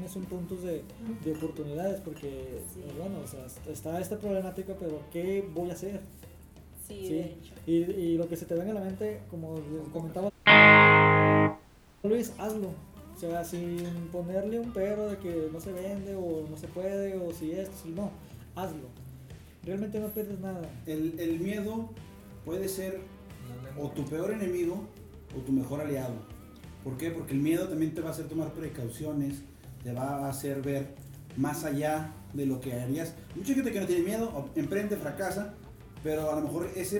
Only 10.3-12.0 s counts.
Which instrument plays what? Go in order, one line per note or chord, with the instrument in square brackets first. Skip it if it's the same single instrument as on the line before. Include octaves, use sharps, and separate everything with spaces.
[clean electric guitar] G#2 D#3 G#3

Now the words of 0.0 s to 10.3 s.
es un punto de, de oportunidades porque Sí. pues, bueno, o sea, está esta problemática, pero ¿qué voy a hacer? Sí, Sí. de hecho. Y, y lo que se te venga a la mente, como comentaba